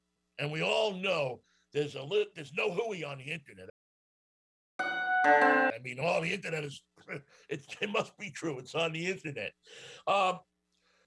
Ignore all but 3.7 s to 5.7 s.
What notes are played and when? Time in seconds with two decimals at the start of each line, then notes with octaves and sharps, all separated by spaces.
4.79 F#5
5.24 D3
5.41 C4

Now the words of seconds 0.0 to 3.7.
And we all know there's a li- there's no hooey on the internet.